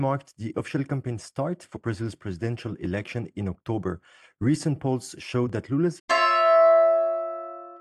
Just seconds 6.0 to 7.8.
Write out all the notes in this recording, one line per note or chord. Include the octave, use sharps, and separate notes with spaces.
F4 C#5 E5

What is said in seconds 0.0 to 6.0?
marked the official campaign start for Brazil's presidential election in October. Recent polls show that Lula's